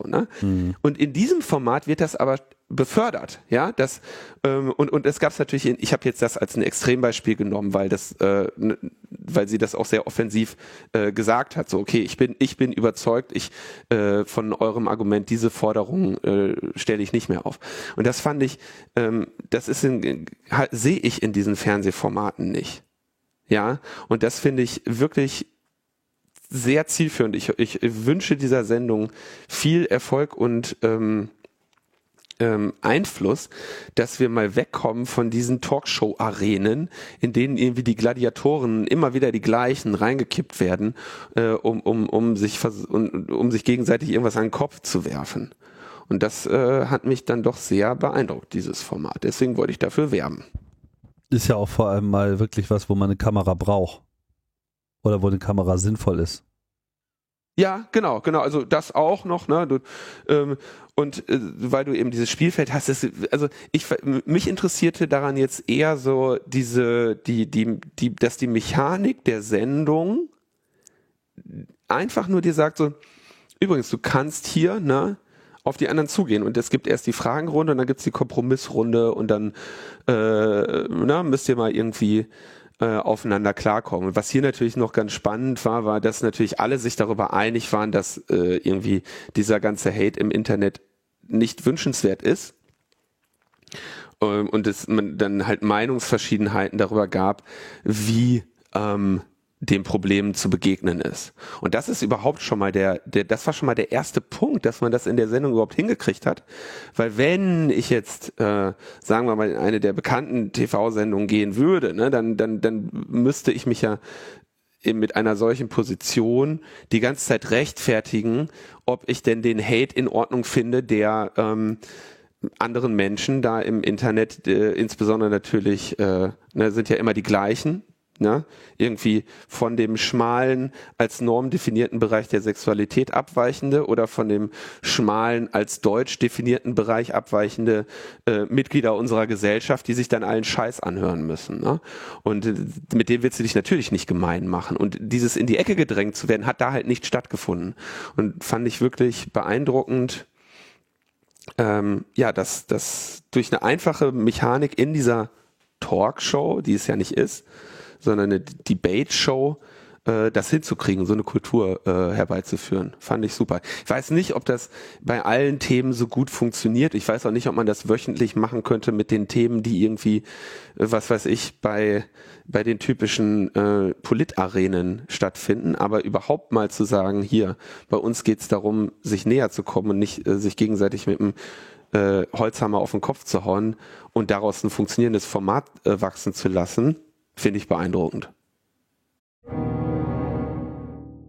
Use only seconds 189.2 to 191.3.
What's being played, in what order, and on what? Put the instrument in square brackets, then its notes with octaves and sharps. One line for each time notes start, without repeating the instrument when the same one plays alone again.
[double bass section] A#1 D#2 C3 D#3 B3 C#4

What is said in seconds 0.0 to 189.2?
Ne? Mhm. Und in diesem Format wird das aber befördert, ja, das ähm, und und es gab es natürlich, in, ich habe jetzt das als ein Extrembeispiel genommen, weil das, äh, weil sie das auch sehr offensiv äh, gesagt hat, so okay, ich bin ich bin überzeugt, ich äh, von eurem Argument diese Forderung äh, stelle ich nicht mehr auf. Und das fand ich, ähm, das ist in, sehe ich in diesen Fernsehformaten nicht, ja, und das finde ich wirklich sehr zielführend. Ich, ich wünsche dieser Sendung viel Erfolg und ähm, ähm, Einfluss, dass wir mal wegkommen von diesen Talkshow-Arenen, in denen irgendwie die Gladiatoren immer wieder die gleichen reingekippt werden, äh, um, um, um, sich um, um sich gegenseitig irgendwas an den Kopf zu werfen. Und das äh, hat mich dann doch sehr beeindruckt, dieses Format. Deswegen wollte ich dafür werben. Ist ja auch vor allem mal wirklich was, wo man eine Kamera braucht. Oder wo eine Kamera sinnvoll ist. Ja, genau, genau. Also das auch noch, ne? Du, ähm, und äh, weil du eben dieses Spielfeld hast, das, also ich mich interessierte daran jetzt eher so diese, die, die, die, dass die Mechanik der Sendung einfach nur dir sagt so, übrigens, du kannst hier, ne? auf die anderen zugehen. Und es gibt erst die Fragenrunde und dann gibt's die Kompromissrunde und dann äh, na, müsst ihr mal irgendwie äh, aufeinander klarkommen. Und was hier natürlich noch ganz spannend war, war, dass natürlich alle sich darüber einig waren, dass äh, irgendwie dieser ganze Hate im Internet nicht wünschenswert ist. Ähm, und es man dann halt Meinungsverschiedenheiten darüber gab, wie ähm, dem Problem zu begegnen ist. Und das ist überhaupt schon mal der, der, das war schon mal der erste Punkt, dass man das in der Sendung überhaupt hingekriegt hat. Weil wenn ich jetzt, äh, sagen wir mal, in eine der bekannten TV-Sendungen gehen würde, ne, dann, dann, dann müsste ich mich ja eben mit einer solchen Position die ganze Zeit rechtfertigen, ob ich denn den Hate in Ordnung finde, der ähm, anderen Menschen da im Internet, äh, insbesondere natürlich, äh, ne, sind ja immer die gleichen, ne? irgendwie von dem schmalen, als Norm definierten Bereich der Sexualität abweichende oder von dem schmalen, als deutsch definierten Bereich abweichende äh, Mitglieder unserer Gesellschaft, die sich dann allen Scheiß anhören müssen. Ne? Und äh, mit dem willst du dich natürlich nicht gemein machen. Und dieses in die Ecke gedrängt zu werden, hat da halt nicht stattgefunden. Und fand ich wirklich beeindruckend, ähm, ja, dass, dass durch eine einfache Mechanik in dieser Talkshow, die es ja nicht ist, sondern eine Debate-Show, äh, das hinzukriegen, so eine Kultur äh, herbeizuführen. Fand ich super. Ich weiß nicht, ob das bei allen Themen so gut funktioniert. Ich weiß auch nicht, ob man das wöchentlich machen könnte mit den Themen, die irgendwie, äh, was weiß ich, bei, bei den typischen äh, Politarenen stattfinden. Aber überhaupt mal zu sagen, hier, bei uns geht's darum, sich näher zu kommen und nicht äh, sich gegenseitig mit dem äh, Holzhammer auf den Kopf zu hauen und daraus ein funktionierendes Format äh, wachsen zu lassen, finde ich beeindruckend.